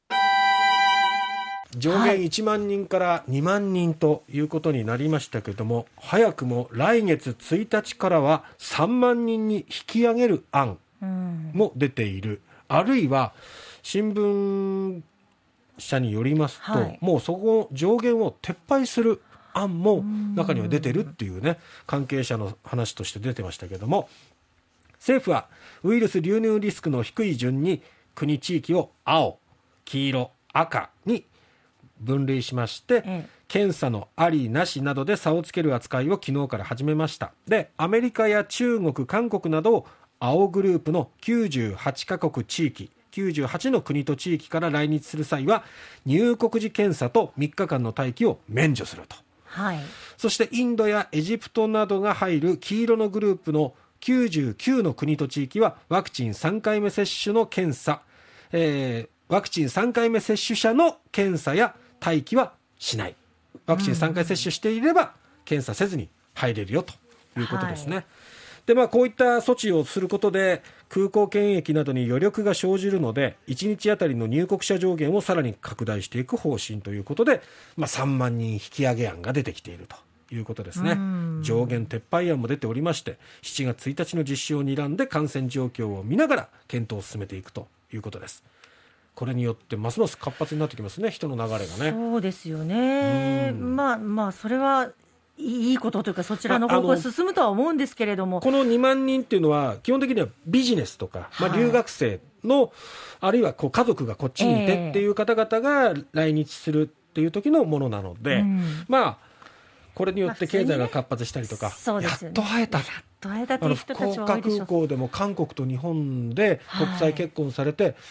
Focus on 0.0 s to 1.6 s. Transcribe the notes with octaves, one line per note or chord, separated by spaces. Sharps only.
G5 B5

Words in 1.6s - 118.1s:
上限1万人から2万人ということになりましたけれども、はい、早くも来月1日からは3万人に引き上げる案も出ている。あるいは、新聞社によりますと、はい、もうそこ上限を撤廃する案も中には出てるっていうね、関係者の話として出てましたけども、政府はウイルス流入リスクの低い順に国地域を青、黄色、赤に分類しまして、ええ、検査のありなしなどで差をつける扱いを昨日から始めました。で、アメリカや中国、韓国などを 青グループの98カ国地域、98の国と地域から来日する際は、入国時検査と3日間の待機を免除すると。はい。そしてインドやエジプトなどが入る黄色のグループの 99の国と地域はワクチン3回目接種の検査、えーワクチン3回目接種者の検査や待機はしない。ワクチン3回接種していれば 検査せずに入れるよということですね。は で、まあ、こういった措置をすることで、空港検疫などに余力が生じるので、1日あたりの入国者上限をさらに拡大していく方針ということで、まあ、3万人引き上げ案が出てきていると いうことですね。上限撤廃案も出ておりまして、7月1日の実施を睨んで感染状況を見ながら検討を進めていくということです。これによって、ますます活発になってきますね、人の流れがね。そうですよね。まあまあ、それはいいことというか、そちらの方向へ進むとは思うんですけれども。この2万人っていうのは、基本的にはビジネスとか、まあ、はい留学生の、あるいはこう家族がこっちにいてっていう方々が来日するっていう時のものなので、うんまあ、これによって経済が活発したりとか、そうですよね。やっと会えたあのいう人福岡。空港でも韓国と日本ではい国際結婚されて、